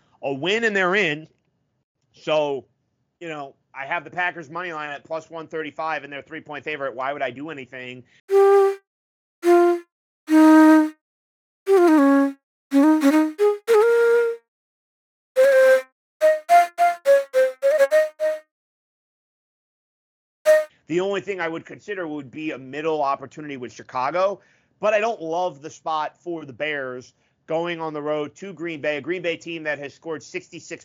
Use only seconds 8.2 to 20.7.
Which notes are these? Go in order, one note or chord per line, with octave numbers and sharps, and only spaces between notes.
G4
F4
D#4
G4
F4
D#4
C#4
C#4
D#4
C#4
D#4
G#4
A#4
G#4
A#4
C5
C#5
C5
D#5
F5
F5
C#5
C5
C#5
D#5
C#5
D#5
D#5
D#5